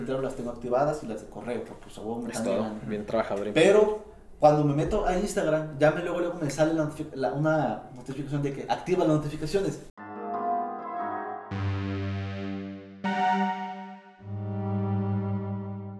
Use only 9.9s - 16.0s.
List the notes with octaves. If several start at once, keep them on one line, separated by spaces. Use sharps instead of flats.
G#2 A5
A#2
G#3 B3 F4 G4
E4 F4 C5 E5
G#2 D#4 F#4 C#6
G2
G3 F#5 A#5
G#2 G3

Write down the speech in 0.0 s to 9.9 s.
Trello las tengo activadas y las de correo, porque pues a huevo me Es están trabajador. Pero cuando me meto a Instagram, ya me luego, luego me sale la notifi- la- una notificación de que activa las notificaciones.